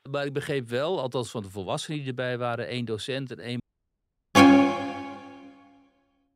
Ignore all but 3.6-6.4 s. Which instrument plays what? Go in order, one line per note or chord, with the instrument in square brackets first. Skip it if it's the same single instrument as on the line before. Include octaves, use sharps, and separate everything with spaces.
[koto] C#4 F4 C#5 G5 G#5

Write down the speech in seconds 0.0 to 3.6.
Maar ik begreep wel, althans van de volwassenen die erbij waren, één docent en één